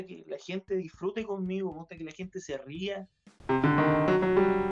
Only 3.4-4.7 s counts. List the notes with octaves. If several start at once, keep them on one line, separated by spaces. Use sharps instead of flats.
C3
D3
D#3
F#3
F#3
G3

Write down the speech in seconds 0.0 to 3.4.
que la gente disfrute conmigo, me gusta que la gente se ría,